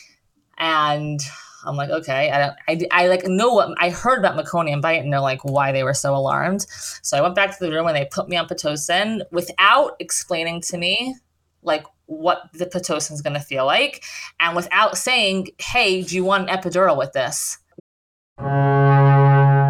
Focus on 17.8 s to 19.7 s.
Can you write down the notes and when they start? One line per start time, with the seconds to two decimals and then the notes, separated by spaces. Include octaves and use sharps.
18.41 C#3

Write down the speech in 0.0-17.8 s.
And i'm like okay. I don't i, I like know what i heard about meconium but i didn't know like why they were so alarmed. So i went back to the room and they put me on pitocin without explaining to me like what the pitocin is going to feel like and without saying hey do you want an epidural with this